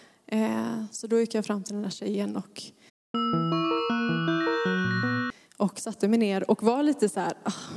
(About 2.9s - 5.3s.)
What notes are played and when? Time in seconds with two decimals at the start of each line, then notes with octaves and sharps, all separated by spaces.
3.14 A#3 E6
3.33 E3
3.52 E4 C#6
3.64 D6
3.71 A#4
3.77 E6
3.90 A#3 F#6
4.09 E3
4.28 E4 G6
4.40 A#6
4.47 A#4
4.53 G6
4.65 F#3 F#6
4.78 F#6
4.85 A#2
4.91 A#6
5.03 B3 A#6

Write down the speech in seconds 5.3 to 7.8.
och satte mig ner och var lite så här, ah,